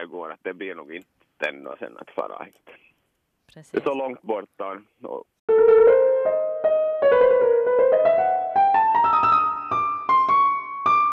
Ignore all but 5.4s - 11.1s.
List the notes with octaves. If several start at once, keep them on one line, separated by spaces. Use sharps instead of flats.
A4
A#4
A4
A#4
C5
D#5
D#5
C#5
B4
C5
B4
A#4
B4
C5
D#5
E5
F#5
G5
A5
A#5
E6
D#6
E6
D#6
D6
C6
C#6
D6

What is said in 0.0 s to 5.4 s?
jag igår att det blir nog inte ännu sen att fara hit. Precis. Det är så långt borta och,